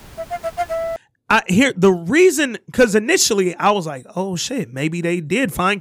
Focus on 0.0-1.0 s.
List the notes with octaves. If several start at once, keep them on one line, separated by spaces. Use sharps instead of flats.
E5
F5
E5
F5
E5